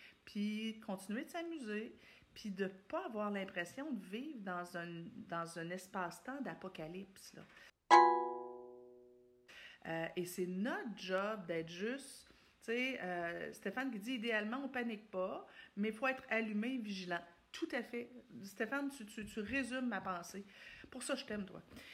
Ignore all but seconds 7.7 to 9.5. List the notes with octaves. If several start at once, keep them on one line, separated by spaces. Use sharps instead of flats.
B2 F4 G#5 B5